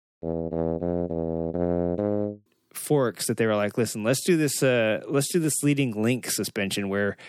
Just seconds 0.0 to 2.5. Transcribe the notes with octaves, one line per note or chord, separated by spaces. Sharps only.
E2
E2
F2
E2
F2
G#2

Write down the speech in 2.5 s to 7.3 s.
forks that they were like, listen, let's do this. Uh, let's do this leading link suspension where